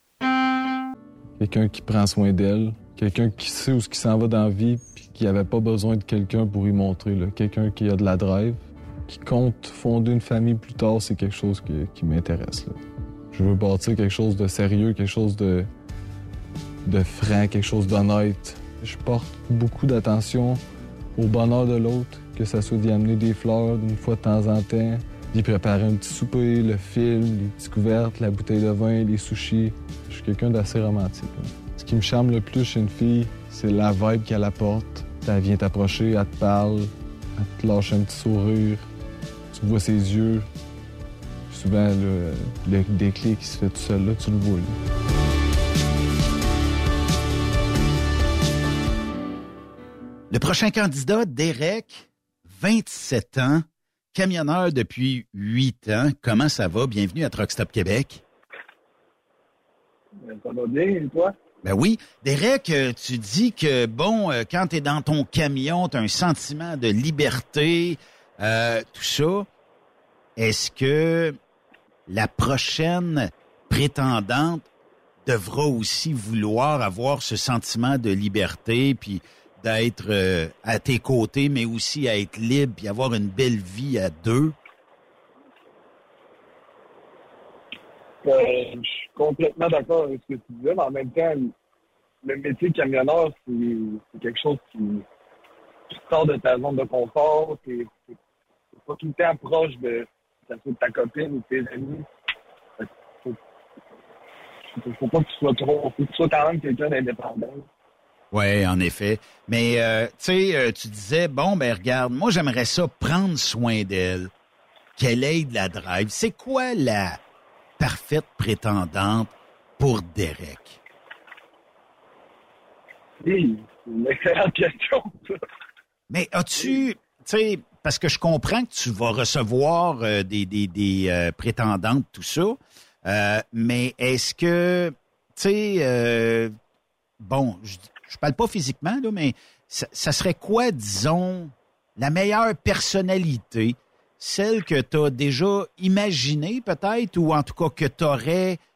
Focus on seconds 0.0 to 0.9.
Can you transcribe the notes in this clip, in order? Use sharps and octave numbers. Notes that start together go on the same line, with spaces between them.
C4